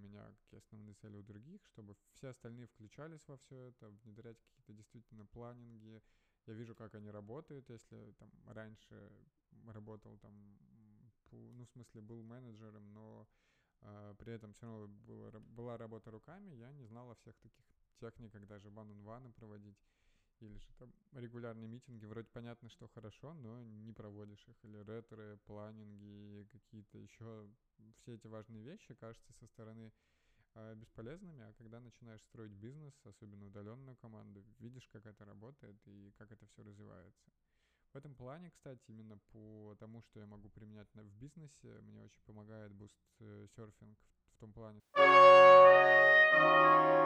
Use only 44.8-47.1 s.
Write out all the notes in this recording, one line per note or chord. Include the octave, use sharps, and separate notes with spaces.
C#3 F#3 C#4 C#5
D#5
D#3 F#3 C#4 F4 D#5
C#5